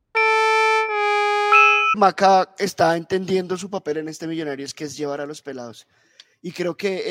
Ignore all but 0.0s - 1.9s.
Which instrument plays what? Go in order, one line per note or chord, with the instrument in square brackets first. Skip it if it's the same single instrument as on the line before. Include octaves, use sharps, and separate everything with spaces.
[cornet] A4 [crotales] D7
[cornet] G#4
[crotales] E6 D#7 E7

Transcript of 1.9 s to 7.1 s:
Maca está entendiendo su papel en este Millonarios, que es llevar a los pelados. Y creo que